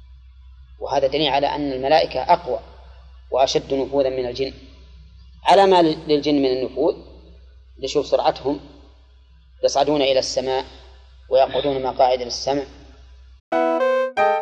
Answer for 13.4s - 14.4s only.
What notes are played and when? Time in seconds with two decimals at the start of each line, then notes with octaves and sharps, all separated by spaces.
13.52 B3 E4 F#5
13.80 C5
14.17 G#3 A4 D#5 G5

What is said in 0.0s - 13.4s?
وهذا دليل على أن الملائكة أقوى وأشد نفوذا من الجن. على ما للجن من النفوذ لشوف سرعتهم يصعدون إلى السماء ويقعدون مقاعد للسمع.